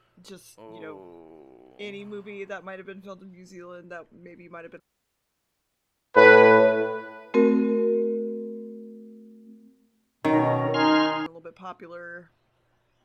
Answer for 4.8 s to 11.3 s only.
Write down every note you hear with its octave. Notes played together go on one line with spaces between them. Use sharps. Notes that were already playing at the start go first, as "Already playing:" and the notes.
A2 B4
A3 C4 F#4 A#4
B2 D#3 C#4 A#4
D#4 G#5 C6 F6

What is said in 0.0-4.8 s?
just you know oh. any movie that might have been filmed in New Zealand that maybe might have been